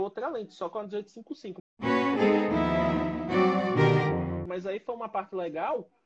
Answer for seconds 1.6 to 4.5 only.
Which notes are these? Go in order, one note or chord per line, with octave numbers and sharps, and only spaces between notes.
A#2 C#4 F#4 B4 C#5
G#3 B3 C4 D#4 G#4 A4
D#2 F3 B3 D#4 E4 E5
F#3 G3 C4 F#4 D5
B2 D3 D#3 D4 G4 A#4
F2